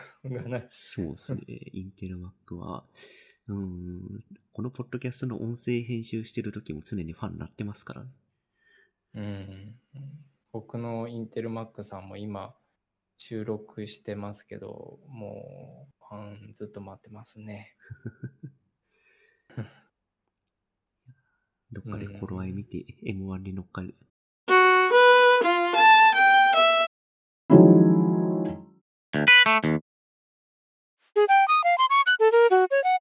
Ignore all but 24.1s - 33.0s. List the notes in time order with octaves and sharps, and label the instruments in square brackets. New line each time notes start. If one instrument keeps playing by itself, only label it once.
[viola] F#4
B4
F4
A5
G5
E5
[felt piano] D#3 F3 F#3 G#3 C#4 E4
[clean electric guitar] D2
B4
A3
D#2
[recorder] G#4
G5
D#6
F5
C6
C#6
F#6
A4
A#4
F#4
C#5
F#5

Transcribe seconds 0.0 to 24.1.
うがない。そうですね。インテル Mac は、うん、このポッドキャストの音声編集してる時も常にファンになってますからね。うん。僕のインテル Mac さんも今、収録してますけど、もう、ファンずっと待ってますね。どっかで頃合い見て M1 に乗っかり、